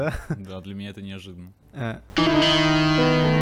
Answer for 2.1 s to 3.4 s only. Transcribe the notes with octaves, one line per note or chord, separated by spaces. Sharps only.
E3 D#4
D#3 E4
D3 D#4
D#3
B3
A3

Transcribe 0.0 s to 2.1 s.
Да? Да, для меня это неожиданно. Э,